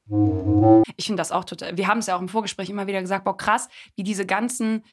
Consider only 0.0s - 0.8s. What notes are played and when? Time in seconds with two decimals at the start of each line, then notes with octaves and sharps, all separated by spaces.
0.09 G#2
0.26 F#2
0.43 G#2
0.60 A2